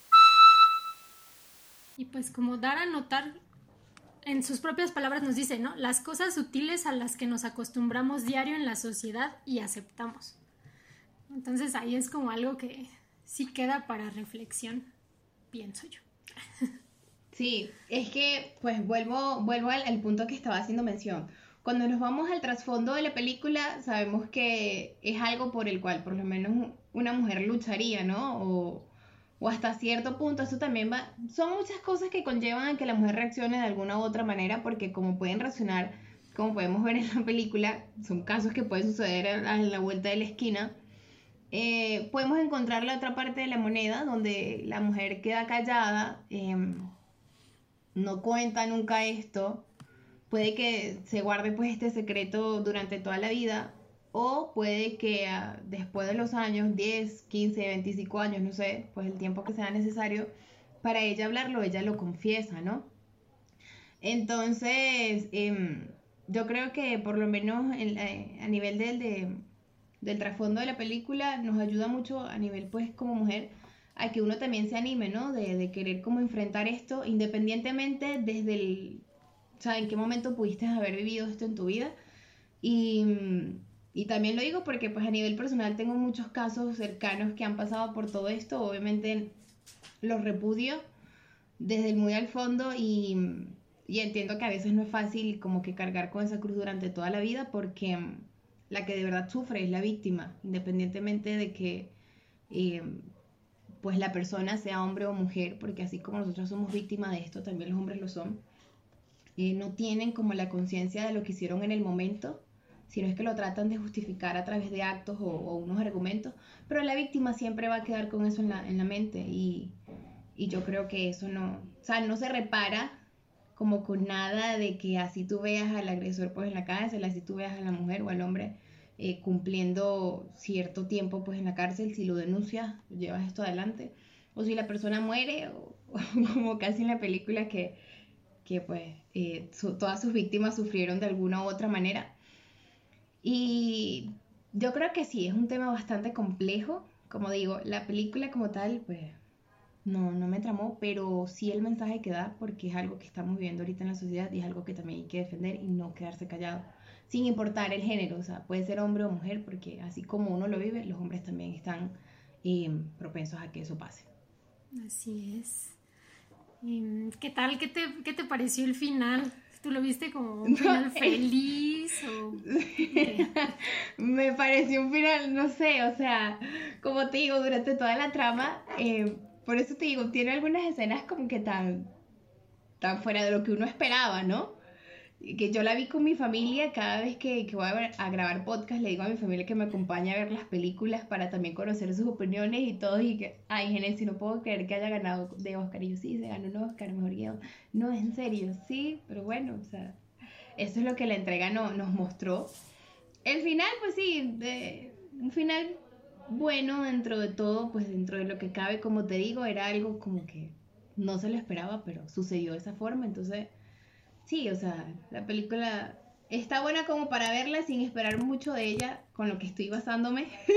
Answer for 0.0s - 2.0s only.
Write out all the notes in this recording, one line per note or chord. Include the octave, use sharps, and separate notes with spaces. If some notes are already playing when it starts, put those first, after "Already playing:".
E6